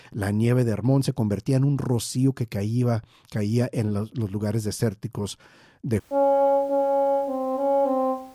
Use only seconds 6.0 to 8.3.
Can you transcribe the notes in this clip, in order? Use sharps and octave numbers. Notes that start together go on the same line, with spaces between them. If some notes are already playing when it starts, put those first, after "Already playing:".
C#4
C#4
C4
C#4
C4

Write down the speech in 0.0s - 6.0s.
la nieve de Hermón, se convertía en un rocío que caía, caía en los, lugares desérticos de